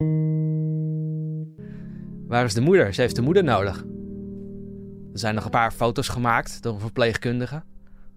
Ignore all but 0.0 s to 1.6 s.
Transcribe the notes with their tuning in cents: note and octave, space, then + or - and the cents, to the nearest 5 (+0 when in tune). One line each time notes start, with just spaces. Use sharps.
D#3 +10